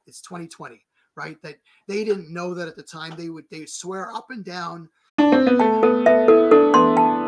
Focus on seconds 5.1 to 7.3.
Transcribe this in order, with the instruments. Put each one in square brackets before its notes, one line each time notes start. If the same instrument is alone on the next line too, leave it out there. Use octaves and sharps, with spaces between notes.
[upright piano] D4
C4
B3
[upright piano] A3 [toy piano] A5
[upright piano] B3 [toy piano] A4
[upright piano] B3 [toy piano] E5
[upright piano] E4 [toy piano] A4
[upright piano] D4 [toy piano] A4
[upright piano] B3 [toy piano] C6
[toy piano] A5